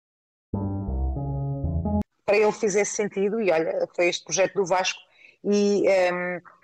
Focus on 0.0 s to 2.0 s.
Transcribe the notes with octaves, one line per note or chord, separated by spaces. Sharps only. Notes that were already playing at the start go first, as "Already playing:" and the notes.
G2
C2
C#3
E2
G#3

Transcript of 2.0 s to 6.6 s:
para ele fizesse sentido. E olha, foi este projeto do Vasco. E um, ehm,